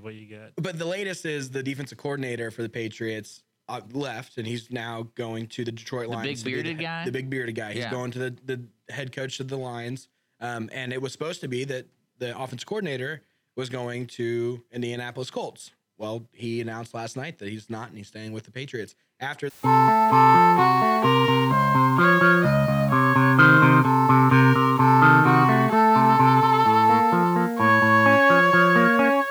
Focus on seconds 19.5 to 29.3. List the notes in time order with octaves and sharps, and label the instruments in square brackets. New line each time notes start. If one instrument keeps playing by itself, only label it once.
[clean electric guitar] C3 [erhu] A4
[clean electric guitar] A3
[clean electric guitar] C3 [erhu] A4
[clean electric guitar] F3
[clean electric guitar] C3 [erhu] F#4
[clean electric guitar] A3
[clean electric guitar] C3 [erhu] A#4
[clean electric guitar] C3
[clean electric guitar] C#2 [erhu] C5
[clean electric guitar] C3
[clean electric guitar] F3 [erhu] C#5
[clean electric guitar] F3
[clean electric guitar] C#2 [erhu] D#5
[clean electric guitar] C#2
[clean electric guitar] C3 [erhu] C#5
[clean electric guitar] C3
[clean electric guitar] D#3 [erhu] C5
[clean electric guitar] C3
[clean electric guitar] C3 [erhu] A4
[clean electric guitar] C3
[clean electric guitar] C3 [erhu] A#4
[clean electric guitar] C3
[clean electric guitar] C3 [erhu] A4
[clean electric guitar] D#3
[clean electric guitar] C3 [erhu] F#4
[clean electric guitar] A3
[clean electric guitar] A3 [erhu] A4
[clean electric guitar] C3
C3
C3
A2
A#3
F3
A#3
[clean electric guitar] A2 [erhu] C#5
[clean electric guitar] A2
C#4
F3
F3
A#3
C#4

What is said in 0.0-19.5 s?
what you get. But the latest is the defensive coordinator for the Patriots uh, left, and he's now going to the Detroit Lions. big bearded the, guy? The big bearded guy. He's Yeah. going to the, the head coach of the Lions. Um, and it was supposed to be that the offense coordinator was going to Indianapolis Colts. Well, he announced last night that he's not, and he's staying with the Patriots after